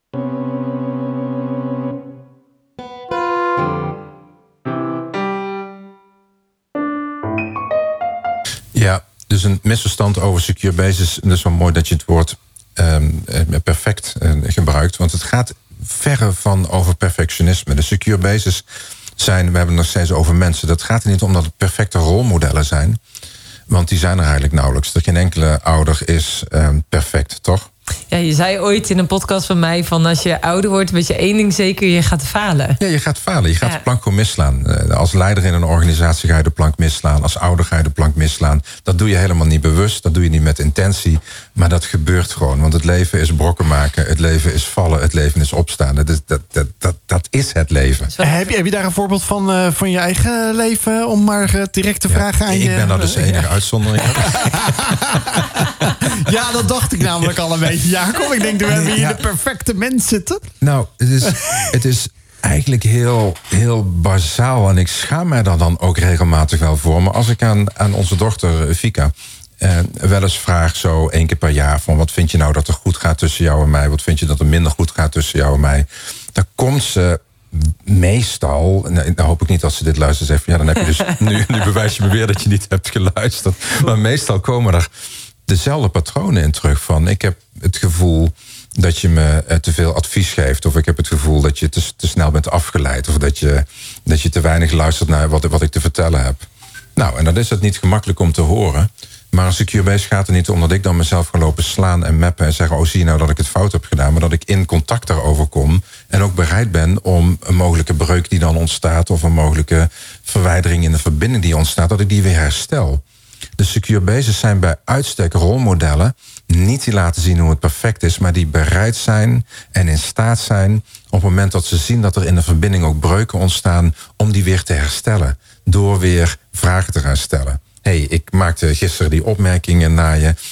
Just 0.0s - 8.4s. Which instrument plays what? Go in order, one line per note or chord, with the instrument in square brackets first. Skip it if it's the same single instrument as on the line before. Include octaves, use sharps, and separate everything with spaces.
[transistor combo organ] C3 B3 C#4
[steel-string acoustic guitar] B3
[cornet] F4 [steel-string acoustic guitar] B4
[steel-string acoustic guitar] F2 D3 G3
[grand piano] C3 E3
G3
[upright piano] D4
A2
D#7
C#6
D#5
F5
F5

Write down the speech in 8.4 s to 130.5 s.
Ja, dus een misverstand over secure bases. En dat is wel mooi dat je het woord ehm, eh, perfect eh, gebruikt. Want het gaat verre van over perfectionisme. De secure bases zijn, we hebben het nog steeds over mensen. Dat gaat er niet om dat het perfecte rolmodellen zijn. Want die zijn er eigenlijk nauwelijks. Er geen enkele ouder is ehm, perfect, toch? Ja, je zei ooit in een podcast van mij van als je ouder wordt, weet je één ding zeker, je gaat falen. Ja, je gaat falen. Je gaat Ja. de plank gewoon misslaan. Eh, Als leider in een organisatie ga je de plank misslaan. Als ouder ga je de plank misslaan. Dat doe je helemaal niet bewust. Dat doe je niet met intentie. Maar dat gebeurt gewoon. Want het leven is brokken maken. Het leven is vallen. Het leven is opstaan. Dat is, dat, dat, dat, dat is het leven. Heb je, heb je daar een voorbeeld van, eh, van je eigen leven? Om maar eh, direct te vragen aan ik je... ben daar dus de enige uitzondering op. Ja, dat dacht ik namelijk al een beetje. Jacob, ik denk, we hebben hier Ja. de perfecte mens zitten. Nou, het is, het is eigenlijk heel, heel bazaal. En ik schaam mij daar dan ook regelmatig wel voor. Maar als ik aan, aan onze dochter eh, Eh, wel eens vraag, zo één keer per jaar: van wat vind je nou dat er goed gaat tussen jou en mij? Wat vind je dat er minder goed gaat tussen jou en mij? Dan komt ze meestal, nou, dan hoop ik niet dat ze dit luistert, zegt van ja, dan heb je dus nu, nu bewijs je me weer dat je niet hebt geluisterd. Maar meestal komen er dezelfde patronen in terug van ik heb het gevoel dat je me eh, te veel advies geeft. Of ik heb het gevoel dat je te, te snel bent afgeleid. Of dat je, dat je te weinig luistert naar wat, wat ik te vertellen heb. Nou, en dan is het niet gemakkelijk om te horen. Maar een secure base gaat er niet om dat ik dan mezelf ga lopen slaan en mappen en zeggen: Oh, zie je nou dat ik het fout heb gedaan? Maar dat ik in contact daarover kom en ook bereid ben om een mogelijke breuk die dan ontstaat, of een mogelijke verwijdering in de verbinding die ontstaat, dat ik die weer herstel. De secure bases zijn bij uitstek rolmodellen. Niet die laten zien hoe het perfect is, maar die bereid zijn en in staat zijn op het moment dat ze zien dat er in de verbinding ook breuken ontstaan, om die weer te herstellen. Door weer vragen te gaan stellen. Hey, ik maakte gisteren die opmerkingen naar je.